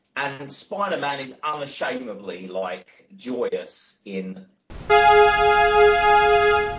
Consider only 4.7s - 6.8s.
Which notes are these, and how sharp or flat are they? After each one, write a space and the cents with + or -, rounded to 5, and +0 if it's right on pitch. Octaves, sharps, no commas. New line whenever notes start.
G#4 +10 F5 +0 G#5 +5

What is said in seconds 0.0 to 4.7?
and Spider-Man is unashamedly like joyous in